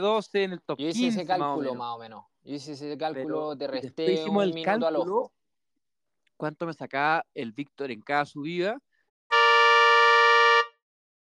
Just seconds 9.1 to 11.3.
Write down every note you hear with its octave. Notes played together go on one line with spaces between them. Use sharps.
A#4 D5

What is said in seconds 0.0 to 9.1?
12 en el top Yo hice 15 ese más o cálculo menos. más o menos. Yo hice ese cálculo, Pero te resté un el minuto al cálculo, ojo. cuánto me sacaba el Víctor en cada subida